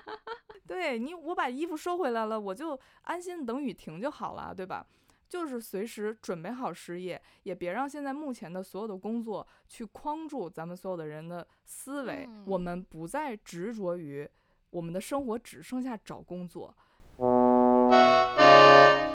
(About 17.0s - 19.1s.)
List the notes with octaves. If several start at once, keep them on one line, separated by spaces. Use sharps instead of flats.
B2
F#4 E5
C#3 D#4 F4 D5